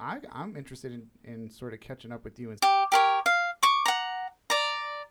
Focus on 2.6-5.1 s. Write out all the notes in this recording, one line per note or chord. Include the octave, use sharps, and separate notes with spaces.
G4
G4 A#4 C#5
F5
C#6 D6
F#5 A#5
D5 A#5